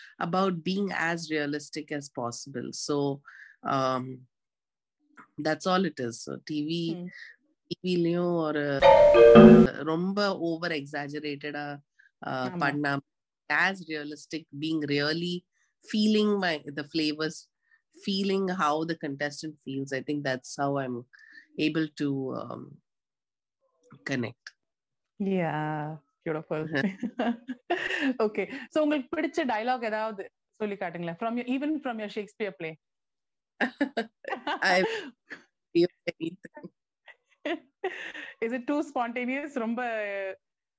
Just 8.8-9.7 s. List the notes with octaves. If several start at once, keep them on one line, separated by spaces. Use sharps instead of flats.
C5 C#5 D#5 E5 A5 A#5
D5
F4 A#4 D5
E3 A3 A#3 F#4 G#4 B4